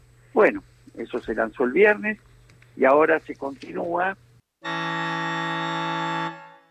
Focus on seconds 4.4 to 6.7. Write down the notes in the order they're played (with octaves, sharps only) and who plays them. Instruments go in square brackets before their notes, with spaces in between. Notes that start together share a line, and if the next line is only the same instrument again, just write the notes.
[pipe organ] E3 C#4 A5 A#6